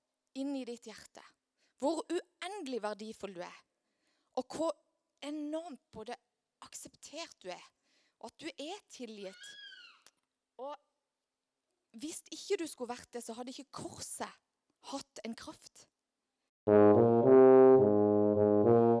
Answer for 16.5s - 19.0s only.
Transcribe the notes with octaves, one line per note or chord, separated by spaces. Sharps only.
G#2
A#2
C3
G#2
G#2
A#2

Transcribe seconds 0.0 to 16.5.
inn i ditt hjerte. Hvor uendelig verdifull du er, og hvor enormt både akseptert du er, og at du er tilgitt. Og hvis ikke du skulle vært det, så hadde ikke korset hatt en kraft.